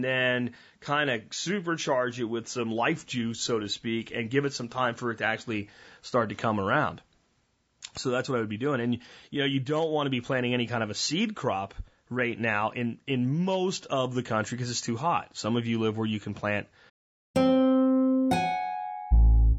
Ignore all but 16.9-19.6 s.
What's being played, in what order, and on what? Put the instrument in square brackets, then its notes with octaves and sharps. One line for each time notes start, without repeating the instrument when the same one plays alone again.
[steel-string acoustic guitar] C4
F#5 G#5
[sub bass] A1